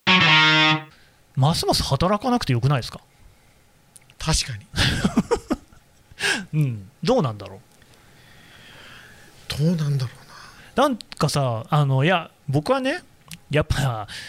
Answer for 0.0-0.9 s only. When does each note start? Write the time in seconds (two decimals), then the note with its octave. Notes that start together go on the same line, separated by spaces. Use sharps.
0.08 F#3
0.21 E3
0.28 D#3